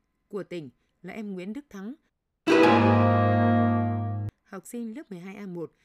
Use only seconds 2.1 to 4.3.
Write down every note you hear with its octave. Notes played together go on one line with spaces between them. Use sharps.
E4 G4 B4
G#2 D#3 F3 A#3 G#5